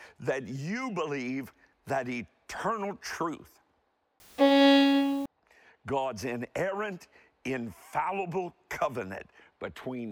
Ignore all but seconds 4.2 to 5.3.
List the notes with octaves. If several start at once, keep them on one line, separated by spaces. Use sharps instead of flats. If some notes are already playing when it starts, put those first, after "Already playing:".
C#4